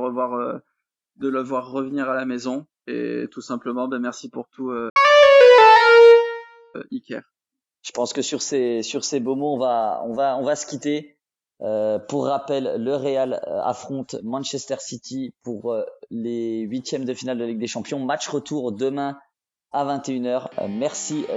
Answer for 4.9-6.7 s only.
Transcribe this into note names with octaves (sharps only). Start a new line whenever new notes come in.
C#5
D5
C#5
B4
A4
A#4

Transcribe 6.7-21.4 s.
Iker. Je pense que sur ces sur ces beaux mots, on va on va on va se quitter. Euh, pour rappel, le Real euh, affronte Manchester City pour euh, les huitièmes de finale de Ligue des Champions. Match retour demain à 21h. merci